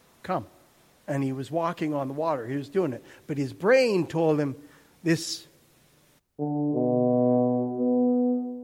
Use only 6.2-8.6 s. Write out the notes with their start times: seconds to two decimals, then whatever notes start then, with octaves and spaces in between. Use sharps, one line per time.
6.39 D3
6.74 B2
7.79 B3